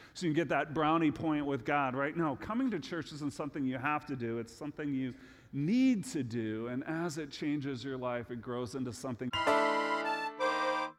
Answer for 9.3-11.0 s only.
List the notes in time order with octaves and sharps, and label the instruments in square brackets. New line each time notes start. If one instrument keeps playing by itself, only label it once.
[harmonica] E3 D#4 F6 [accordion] B5 C6 [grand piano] F7
[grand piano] A3 D4 E5
[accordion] A5
[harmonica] D#3 A#3 B5 [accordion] C5 D6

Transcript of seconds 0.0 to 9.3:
so you can get that brownie point with God, right? No, coming to church isn't something you have to do, it's something you need to do. And as it changes your life, it grows into something